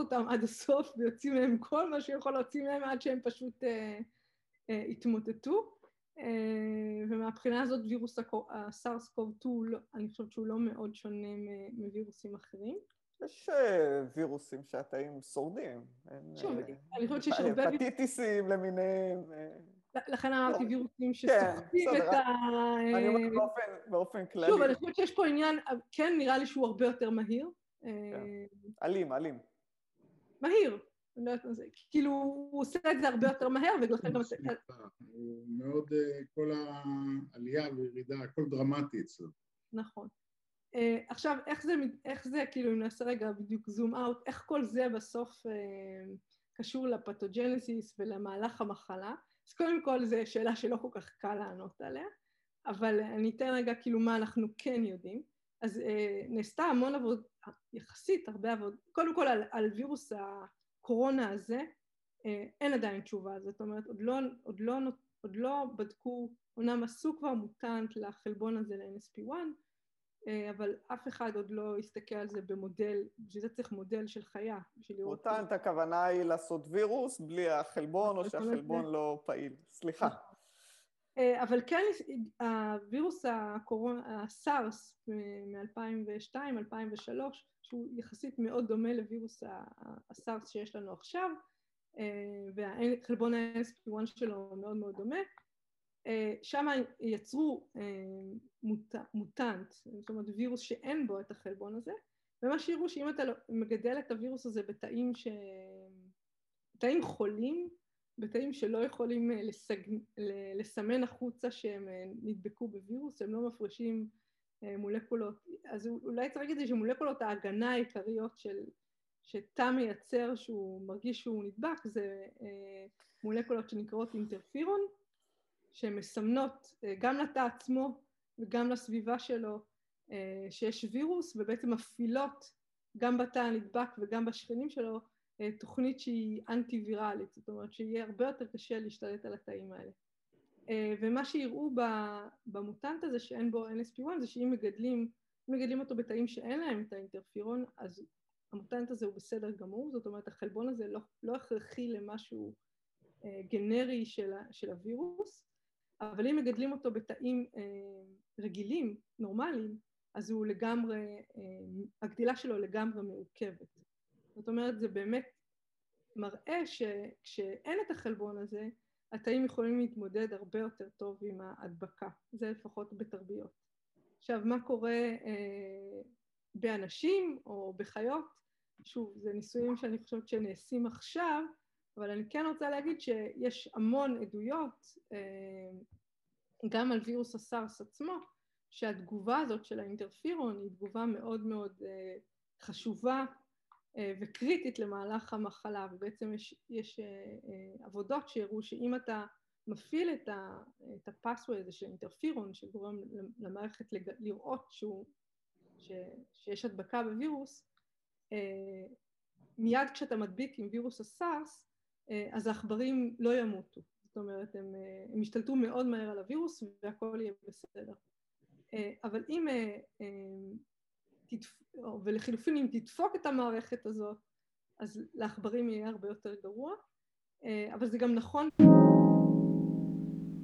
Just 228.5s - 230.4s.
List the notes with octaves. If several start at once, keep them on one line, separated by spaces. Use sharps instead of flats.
E3 F#3 G#3 C4 C#4 D#4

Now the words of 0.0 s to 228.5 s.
אותם עד הסוף ויוציא מהם כל מה שיכול להוציא מהם עד שהם פשוט יתמוטטו. ומהבחינה הזאת וירוס הסארס קוב 2, לא, אני חושבת שהוא לא מאוד שונה מווירוסים אחרים. יש אה, וירוסים שהתאים שורדים. שוב, אה, אני חושבת שיש הרבה... הפטיטיסים למיניהם. אה. לכן אמרתי לא. וירוסים כן, שסוחטים את ה... אני אומר באופן כללי. שוב, אני חושבת שיש פה עניין, כן, נראה לי שהוא הרבה יותר מהיר. כן. אלים, אלים. מהיר. כאילו, הוא עושה את זה הרבה יותר מהר, ולכן גם... הוא מאוד, כל העלייה וירידה, הכל דרמטי אצלו. נכון. Uh, עכשיו, איך זה, איך זה, כאילו, אם נעשה רגע בדיוק זום אאוט, איך כל זה בסוף uh, קשור לפתוג'נסיס ולמהלך המחלה? אז קודם כל זו שאלה שלא כל כך קל לענות עליה, אבל אני אתן רגע כאילו מה אנחנו כן יודעים. אז uh, נעשתה המון עבודה, יחסית הרבה עבודה, קודם כל על, על וירוס הקורונה הזה, uh, אין עדיין תשובה, זאת אומרת, עוד לא, עוד לא, עוד לא בדקו, אומנם עשו כבר מוטנט לחלבון הזה ל-NSP1, אה, אבל אף אחד עוד לא הסתכל על זה במודל, בשביל זה צריך מודל של חיה, בשביל לראות... אותן, את הכוונה היא לעשות וירוס בלי החלבון, או שהחלבון לא פעיל. סליחה. אה, אבל כן הווירוס הקורונה, הסארס מ-2002, 2003, שהוא יחסית מאוד דומה לווירוס הסארס שיש לנו עכשיו, אה, והחלבון ה-NSP1 שלו מאוד מאוד דומה, אה, שם יצרו מוט, מוטנט, זאת אומרת וירוס שאין בו את החלבון הזה, ומה שיראו שאם אתה מגדל את הווירוס הזה בתאים ש... תאים חולים, בתאים שלא יכולים אה, לסג... לסמן החוצה שהם אה, נדבקו בווירוס, הם לא מפרישים אה, מולקולות, אז אולי צריך להגיד שמולקולות ההגנה העיקריות של, שתא מייצר שהוא מרגיש שהוא נדבק זה מולקולות שנקראות אינטרפירון, שהן מסמנות גם לתא עצמו וגם לסביבה שלו שיש וירוס ובעצם מפעילות גם בתא הנדבק וגם בשכנים שלו תוכנית שהיא אנטי ויראלית, זאת אומרת שיהיה הרבה יותר קשה להשתלט על התאים האלה. אה, ומה שיראו במוטנט הזה שאין בו NSP1 זה שאם מגדלים, מגדלים אותו בתאים שאין להם את האינטרפירון אז המוטנט הזה הוא בסדר גמור, זאת אומרת החלבון הזה לא, לא הכרחי למשהו אה, גנרי של, של הווירוס, אבל אם מגדלים אותו בתאים רגילים, נורמליים, אז הוא לגמרי, הגדילה שלו לגמרי מעוכבת. זאת אומרת, זה באמת מראה שכשאין את החלבון הזה, התאים יכולים להתמודד הרבה יותר טוב עם ההדבקה, זה לפחות בתרביות. עכשיו, מה קורה אה, באנשים או בחיות? שוב, זה ניסויים שאני חושבת שנעשים עכשיו, אבל אני כן רוצה להגיד שיש המון עדויות, אה, גם על וירוס הסארס עצמו, שהתגובה הזאת של האינטרפירון היא תגובה מאוד מאוד אה, חשובה וקריטית למהלך המחלה, ובעצם יש, יש אה, אה, עבודות שהראו שאם אתה מפעיל את, הפסווי הזה של אינטרפירון שגורם למערכת לראות שהוא, ש, שיש הדבקה בווירוס, מיד כשאתה מדביק עם וירוס הסארס, אז העכברים לא ימותו. זאת אומרת, הם, הם ישתלטו מאוד מהר על הווירוס והכל יהיה בסדר. אבל אם תדפ... ולחילופין אם תדפוק את המערכת הזאת, אז לעכברים יהיה הרבה יותר גרוע. אה, אבל זה גם נכון